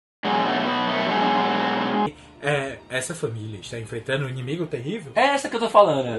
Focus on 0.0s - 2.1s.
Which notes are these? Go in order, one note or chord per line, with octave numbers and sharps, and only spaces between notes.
B2 F#3 G#3
A3
B3
A3
B2 F#3 G#3